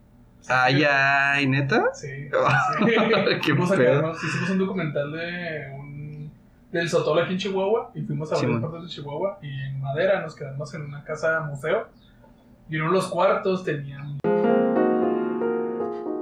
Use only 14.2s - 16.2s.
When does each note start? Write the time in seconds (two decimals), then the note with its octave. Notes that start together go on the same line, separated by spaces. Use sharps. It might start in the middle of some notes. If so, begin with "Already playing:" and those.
14.24 F3 G#3
14.44 A#3
14.49 G#3 C4
14.76 D#4 F#4
15.02 F4 G#4
15.41 F#4 A#4
15.80 F4 G#4
16.06 D#4 F#4